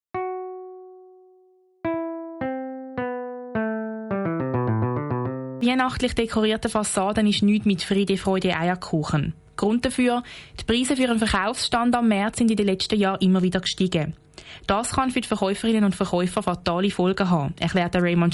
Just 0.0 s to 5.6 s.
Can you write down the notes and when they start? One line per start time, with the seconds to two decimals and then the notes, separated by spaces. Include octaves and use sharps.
0.14 F#4
1.85 E4
2.41 C4
2.98 B3
3.55 A3
4.11 G3
4.25 E3
4.40 C3
4.54 B2
4.67 A2
4.82 B2
4.96 D3
5.11 B2
5.25 C3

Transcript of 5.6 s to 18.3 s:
weihnachtlich dekorierten Fassaden ist nichts mit Friede, Freude, Eierkuchen. Grund dafür, die Preise für einen Verkaufsstand am März sind in den letzten Jahren immer wieder gestiegen. Das kann für die Verkäuferinnen und Verkäufer fatale Folgen haben, erklärt Raymond